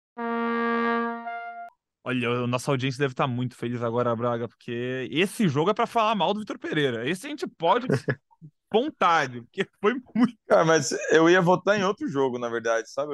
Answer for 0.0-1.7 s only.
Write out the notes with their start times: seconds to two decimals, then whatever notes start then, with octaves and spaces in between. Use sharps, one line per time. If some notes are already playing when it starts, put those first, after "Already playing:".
0.19 A#3
1.26 F5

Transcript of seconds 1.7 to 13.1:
Olha, a nossa audiência deve estar muito feliz agora, Braga, porque esse jogo é para falar mal do Vitor Pereira. Esse a gente pode vontade, porque foi muito. Cara, mas eu ia votar em outro jogo, na verdade, sabe?